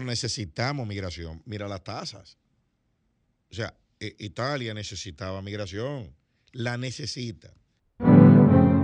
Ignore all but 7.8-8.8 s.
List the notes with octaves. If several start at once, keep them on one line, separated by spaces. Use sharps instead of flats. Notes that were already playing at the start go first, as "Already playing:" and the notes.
A2 D3 E3 F3 G3 B3
F#2 A2 C#3 A3 C4